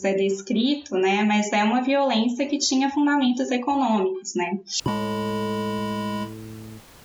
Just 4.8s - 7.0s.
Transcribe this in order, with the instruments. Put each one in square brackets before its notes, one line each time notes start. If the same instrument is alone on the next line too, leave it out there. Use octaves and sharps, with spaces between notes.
[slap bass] A2 [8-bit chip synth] G#3 B5